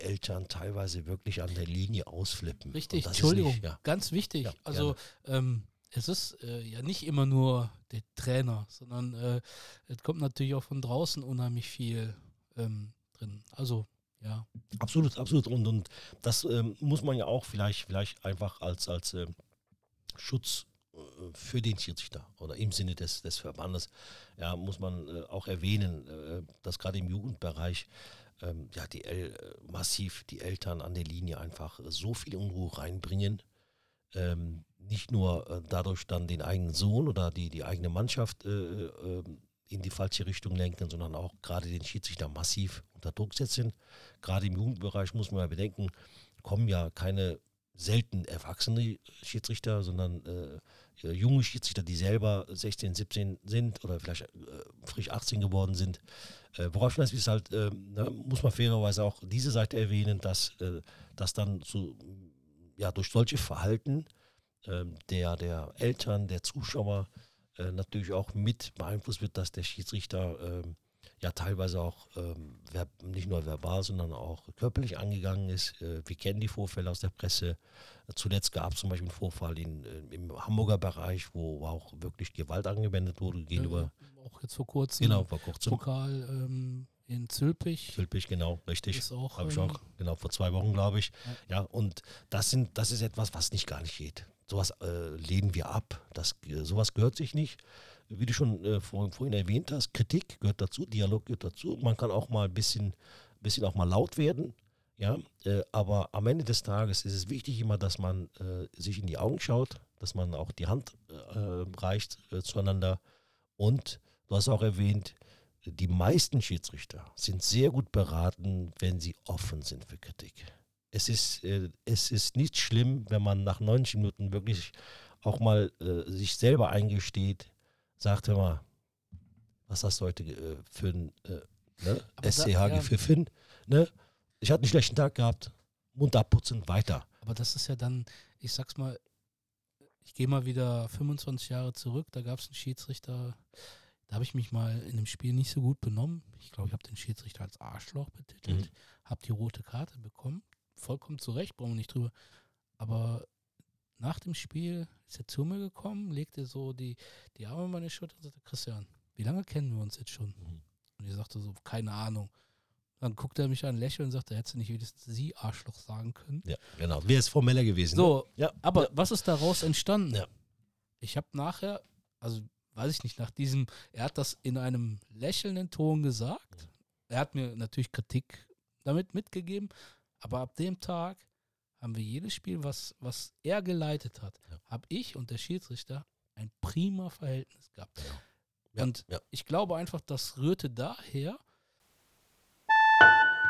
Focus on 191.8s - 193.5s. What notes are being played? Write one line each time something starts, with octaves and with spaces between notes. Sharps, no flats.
A5
F#6